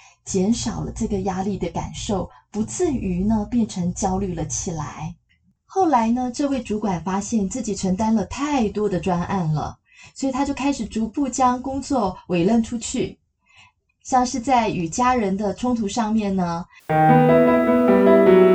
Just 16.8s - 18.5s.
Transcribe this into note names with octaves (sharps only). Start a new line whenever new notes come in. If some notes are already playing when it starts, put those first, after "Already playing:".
D#3
B3
E4
E4
B3
G3
E4
F#3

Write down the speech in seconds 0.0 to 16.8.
减少了这个压力的感受，不至于呢变成焦虑了起来。后来呢，这位主管发现自己承担了太多的专案了，所以他就开始逐步将工作委任出去。像是在与家人的冲突上面呢，